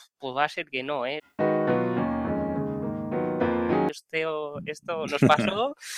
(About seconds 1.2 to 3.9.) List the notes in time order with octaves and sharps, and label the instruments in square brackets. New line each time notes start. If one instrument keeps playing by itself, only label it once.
[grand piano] D#3 G#3 D#4 F#4 B4
B2 F#3 B3 F4
D#2 D#3 A#3 C#4
F2 D#3 G#3 C#4
D#2 C#3 G#3
G#2 D#3 A#3
D#3 F#3 B3 F4
F2 F3 A#3 F4 B4
D#3 F#3 C#4 G#4